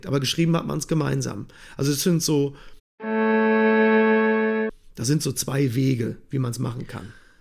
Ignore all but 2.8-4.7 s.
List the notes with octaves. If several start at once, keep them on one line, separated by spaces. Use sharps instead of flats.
A3 C#5